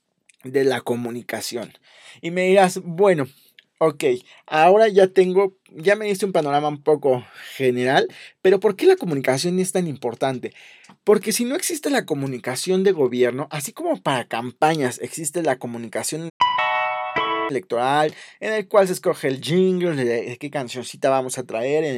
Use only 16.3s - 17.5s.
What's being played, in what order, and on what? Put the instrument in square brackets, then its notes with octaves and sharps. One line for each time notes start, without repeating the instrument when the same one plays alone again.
[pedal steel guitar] B5
D#5 F#5 A5 C#6 E6
E4 A4 B5 C#6